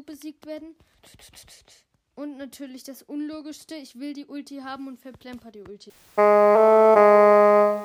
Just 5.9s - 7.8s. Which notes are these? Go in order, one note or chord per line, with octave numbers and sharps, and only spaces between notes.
G#3
A3
G#3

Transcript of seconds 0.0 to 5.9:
besiegt werden. Und natürlich das Unlogischste, ich will die Ulti haben und verplemper die Ulti.